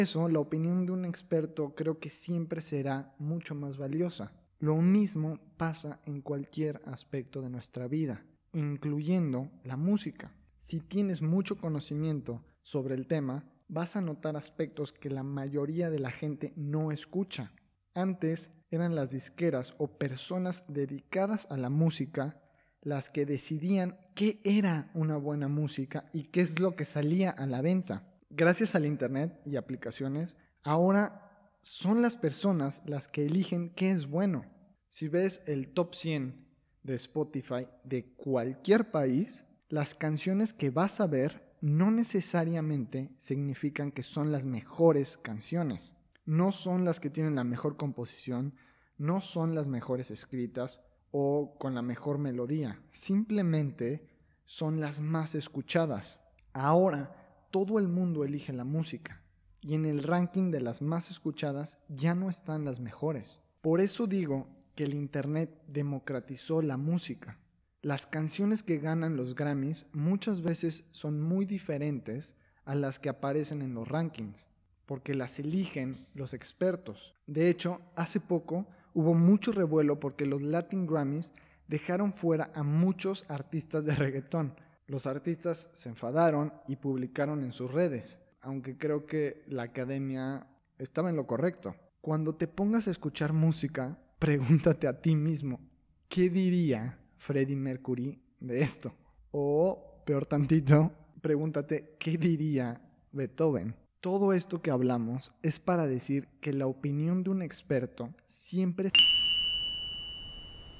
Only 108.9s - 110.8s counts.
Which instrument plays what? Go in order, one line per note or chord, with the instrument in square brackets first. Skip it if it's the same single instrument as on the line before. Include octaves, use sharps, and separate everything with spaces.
[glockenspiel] F7 F#7